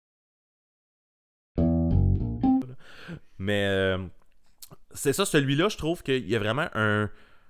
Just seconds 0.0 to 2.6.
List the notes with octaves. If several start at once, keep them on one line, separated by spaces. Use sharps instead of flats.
E2
F#1
A#1
C4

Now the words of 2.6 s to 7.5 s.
là. Mais euh, c'est ça, celui-là, je trouve qu'il y a vraiment un,